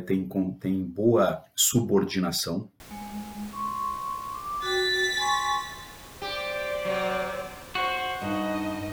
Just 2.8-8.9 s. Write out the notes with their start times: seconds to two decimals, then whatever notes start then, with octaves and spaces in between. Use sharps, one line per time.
2.91 G#3
3.53 C6 C#6
4.34 D6
4.63 F#4 G5 A6 B6
5.17 G#5 C6 C#6
6.22 G4 C5 D5
6.85 C3 F#3
7.75 F#4 C5
8.22 G2 D#4 D#5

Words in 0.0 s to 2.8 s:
têm, têm boa subordinação,